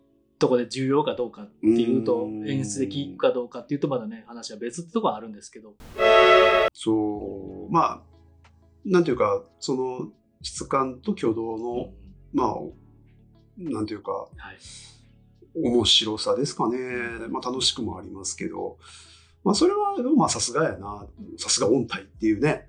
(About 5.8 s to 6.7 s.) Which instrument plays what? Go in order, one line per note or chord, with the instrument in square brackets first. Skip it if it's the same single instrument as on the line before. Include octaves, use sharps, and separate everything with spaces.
[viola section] F#4 A4 C#5 D#5 E5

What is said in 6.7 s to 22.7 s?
そう、まあ、なんていうか、その質感と挙動の、まあ、なんていうか、はい。面白さですかね。まあ楽しくもありますけど、まあそれは、まあさすがやな。さすが音体っていうね。